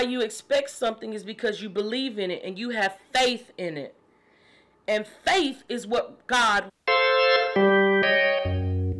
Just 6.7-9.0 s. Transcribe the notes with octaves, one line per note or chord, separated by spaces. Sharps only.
A4 C5 F5 C6 E6
G3 G4
C#5 D#5 G5
F#2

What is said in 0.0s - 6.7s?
you expect something is because you believe in it and you have faith in it. And faith is what God